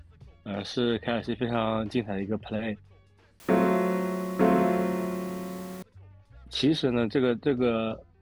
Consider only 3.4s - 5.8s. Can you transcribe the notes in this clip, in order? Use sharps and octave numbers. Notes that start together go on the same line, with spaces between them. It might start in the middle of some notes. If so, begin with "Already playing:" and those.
F#3 A3 C4 F4
F#3 A3 C4 F4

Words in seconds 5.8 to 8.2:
其实呢，这个这个